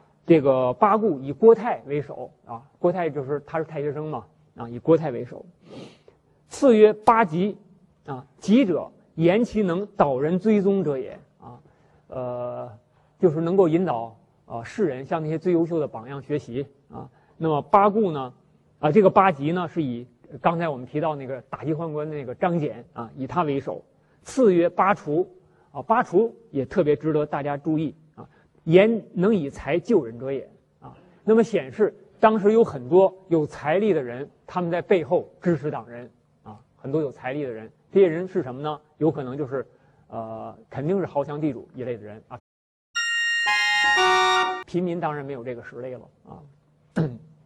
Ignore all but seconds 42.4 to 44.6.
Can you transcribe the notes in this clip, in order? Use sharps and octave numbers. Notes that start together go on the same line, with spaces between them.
F6 A#6
G#5 C6
F#4 A#5 D6